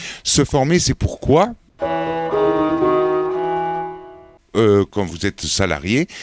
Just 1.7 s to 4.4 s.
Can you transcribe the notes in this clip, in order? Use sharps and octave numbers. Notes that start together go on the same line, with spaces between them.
E3 C#5
B4
D#3 G#4
E4
D#4
E4
D#3 F#4
E3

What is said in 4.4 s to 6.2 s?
euh, quand vous êtes salarié,